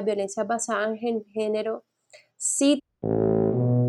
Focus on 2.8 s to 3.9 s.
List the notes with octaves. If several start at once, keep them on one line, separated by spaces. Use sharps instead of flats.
A1
B2